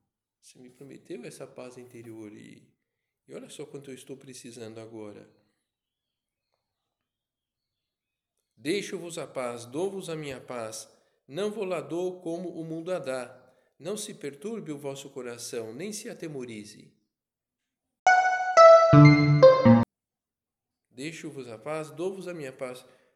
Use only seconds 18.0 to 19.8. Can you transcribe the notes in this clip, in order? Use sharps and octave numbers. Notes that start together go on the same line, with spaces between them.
F#5
E5
D3
C7
C5
A#2